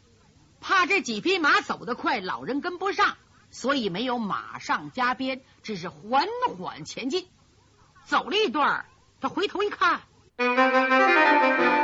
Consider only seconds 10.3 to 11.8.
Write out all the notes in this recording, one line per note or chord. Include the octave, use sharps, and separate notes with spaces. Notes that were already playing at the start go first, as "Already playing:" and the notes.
B3
C4
C4
C4
G4
F4
D#4
D4
C4
F3 B3 D4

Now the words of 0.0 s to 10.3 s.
怕这几匹马走得快，老人跟不上，所以没有马上加鞭，只是缓缓前进。走了一段，他回头一看，